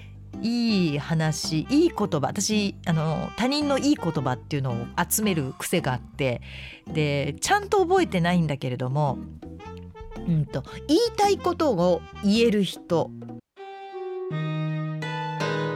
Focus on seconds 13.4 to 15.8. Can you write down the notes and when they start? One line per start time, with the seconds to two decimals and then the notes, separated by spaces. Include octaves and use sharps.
13.57 G4
13.92 F#4
14.31 D#3 D#4
15.02 B4 A5
15.40 A#2 G#3 D#4 B4